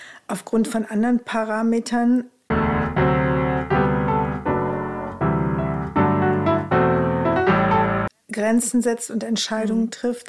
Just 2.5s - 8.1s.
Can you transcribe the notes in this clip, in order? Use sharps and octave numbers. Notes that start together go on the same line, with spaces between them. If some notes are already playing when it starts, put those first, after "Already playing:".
Already playing: E1 D2 D3 A3
D2 C3 F#3 C4
D2 C3 G3 B3 G4
A4
F#1 F#2 F#3 A3 D4 B4
D2 C3 E3 G3 E5
E5
G2 D3 F#3 A3 D4 A4
F#4
E4
E2 B2 A3 C4 F#4
E4
F#4
A1 A2 G3 G4
A4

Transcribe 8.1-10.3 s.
Grenzen setzt und Entscheidungen mhm. trifft,